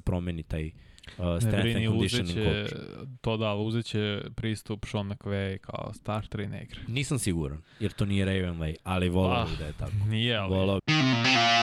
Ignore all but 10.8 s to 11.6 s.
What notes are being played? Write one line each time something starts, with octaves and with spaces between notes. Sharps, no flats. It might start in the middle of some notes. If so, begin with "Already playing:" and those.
D#3
C3
A#2
C3
A#2